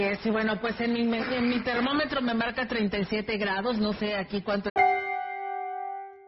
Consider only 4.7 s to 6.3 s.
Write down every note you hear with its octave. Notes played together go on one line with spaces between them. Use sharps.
G4 F#5 C7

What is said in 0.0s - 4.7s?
es, y bueno, pues en mi, en mi termómetro me marca 37 grados, no sé aquí cuánto